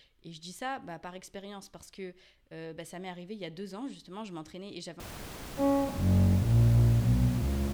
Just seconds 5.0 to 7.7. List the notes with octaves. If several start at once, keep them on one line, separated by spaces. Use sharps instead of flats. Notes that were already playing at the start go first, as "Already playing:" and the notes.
C#4
F#1
A#1
B1
C#2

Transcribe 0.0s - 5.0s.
Et je dis ça bah, par expérience parce que euh, bah, ça m'est arrivé il y a deux ans, justement, je m'entraînais et j'avais